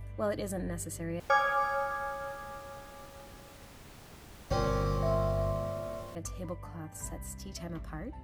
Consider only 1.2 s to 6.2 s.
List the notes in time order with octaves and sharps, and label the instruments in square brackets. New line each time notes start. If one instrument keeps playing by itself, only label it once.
[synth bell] C#5 G#5 D6 D#6 F6 G#6
[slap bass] G1 [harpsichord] A#2 C4 C#4
[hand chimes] E5 C6